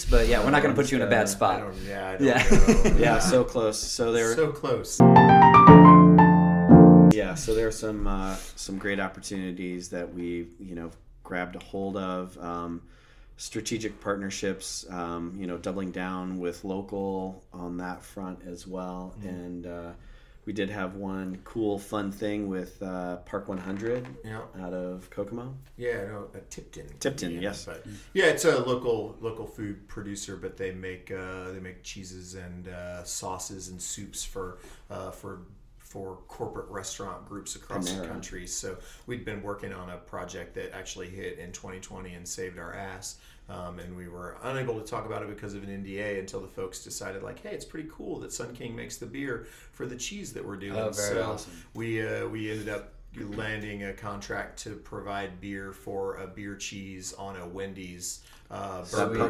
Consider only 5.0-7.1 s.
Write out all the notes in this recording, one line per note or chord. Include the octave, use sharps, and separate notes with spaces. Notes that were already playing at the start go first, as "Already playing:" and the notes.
Already playing: C3 F3 A#3
A5
G5
A#5
D6
F2 D3 A3 A#5
C6
A5
F2 D3 F3 A#3